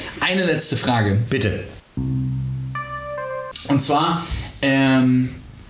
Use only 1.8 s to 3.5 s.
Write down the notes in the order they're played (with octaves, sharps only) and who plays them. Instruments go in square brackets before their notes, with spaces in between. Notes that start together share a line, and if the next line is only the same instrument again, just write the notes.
[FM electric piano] C2
D5
C5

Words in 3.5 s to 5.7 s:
Und zwar, ähm,